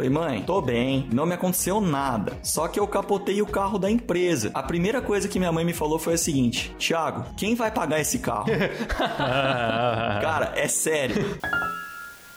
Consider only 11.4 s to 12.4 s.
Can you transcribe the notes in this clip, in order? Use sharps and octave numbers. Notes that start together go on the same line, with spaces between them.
G#6
F6
E6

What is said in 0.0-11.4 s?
Falei, mãe, tô bem, não me aconteceu nada. Só que eu capotei o carro da empresa. A primeira coisa que minha mãe me falou foi a seguinte: Thiago, quem vai pagar esse carro? Cara, é sério.